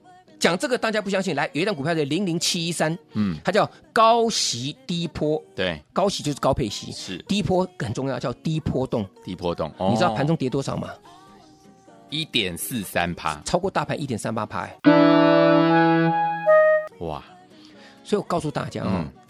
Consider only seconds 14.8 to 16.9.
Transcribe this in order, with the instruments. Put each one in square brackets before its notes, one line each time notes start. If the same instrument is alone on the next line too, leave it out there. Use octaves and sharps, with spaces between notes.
[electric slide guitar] E3 E4 [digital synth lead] D4
[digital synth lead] G#5
[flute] D#5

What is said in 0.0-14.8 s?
讲这个大家不相信，来有一档股票叫零零七一三，嗯。它叫高息低波，对，高息就是高配息，是。低波很重要，叫低波动。低波动，你知道盘中跌多少吗？一点四三趴，超过大盘一点三八趴。